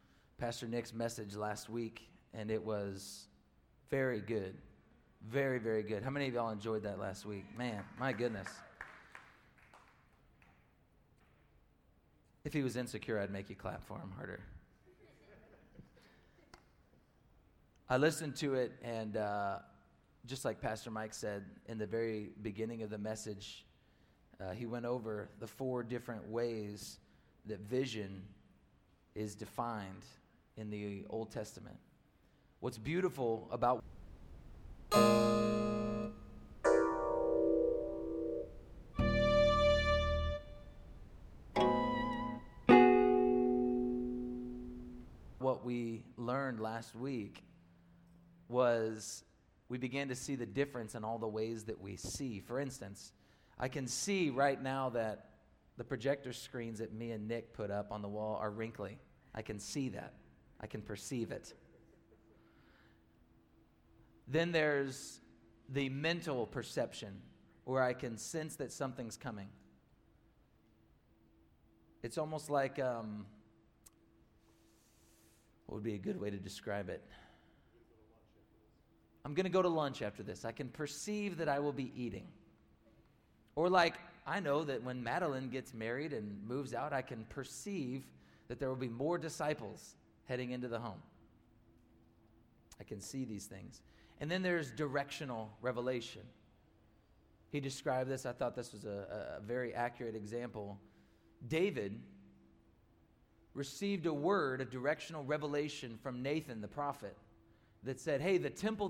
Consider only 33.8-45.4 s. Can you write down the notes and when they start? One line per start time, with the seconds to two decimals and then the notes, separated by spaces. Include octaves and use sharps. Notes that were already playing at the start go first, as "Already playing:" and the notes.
34.92 A#2 G#3 G#4
36.64 E4 G4 A#4 B4 C#5 D5
38.99 D#1 D5
41.56 A2 F#3 B3 F#4 C5 D#5 G#5 B5
42.69 B3 F#4 G#4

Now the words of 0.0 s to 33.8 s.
Pastor Nick's message last week, and it was very good. Very, very good. How many of y'all enjoyed that last week? Man, my goodness. If he was insecure, I'd make you clap for him harder. I listened to it, and uh, just like Pastor Mike said in the very beginning of the message, uh, he went over the four different ways that vision is defined in the Old Testament. What's beautiful about